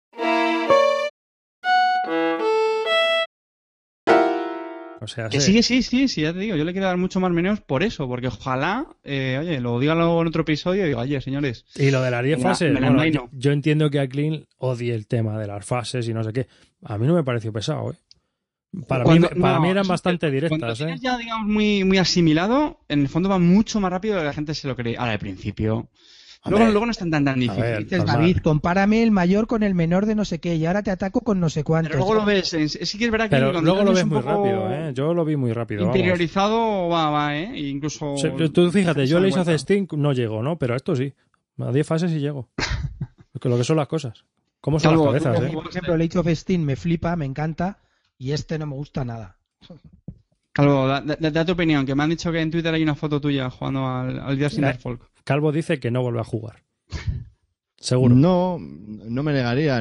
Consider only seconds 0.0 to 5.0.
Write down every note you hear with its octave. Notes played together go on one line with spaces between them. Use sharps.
A#3 E4
C#5 D5
F#5
E3
A4
E5
E4 F4 G4 A#4 E5 F#5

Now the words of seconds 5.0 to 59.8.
O sea, Que sí, sí, sí, sí, ya te digo, yo le quiero dar mucho más meneos por eso, porque ojalá, eh, oye, lo diga luego en otro episodio y digo, oye, señores, Y lo de las 10 Me la- fases, la bueno, yo, yo entiendo que a Clean odie el tema de las fases y no sé qué. A mí no me pareció pesado, ¿eh? Para, Cuando- mí, para no, mí eran bastante que Cuando directas, ¿eh? tienes ya, digamos, muy, muy asimilado, en el fondo va mucho más rápido de lo que la gente se lo cree. Ahora, al principio. Luego, luego no es tan, tan, tan difícil. ver. David, compárame el mayor con el menor de no sé qué y ahora te ataco con no sé cuántos. Pero luego lo ves, en- sí que es verdad que Pero luego lo ves muy rápido, ¿eh? Yo lo vi muy rápido. vamos. Interiorizado va, va, ¿eh? E incluso. Sí, tú fíjate, yo le hice hace Steam, no llego, ¿no? Pero a esto sí. A 10 fases sí llego. Porque lo que son las cosas. ¿Cómo son las cabezas, tú- eh? Por ejemplo, el Age of Steam me flipa, me encanta y este no me gusta nada. Calvo, da, da- da tu opinión, que me han dicho que en Twitter hay una foto tuya jugando al, al Gears in Mira. the Folk. Calvo dice que no vuelve a jugar. Seguro. No, no me negaría.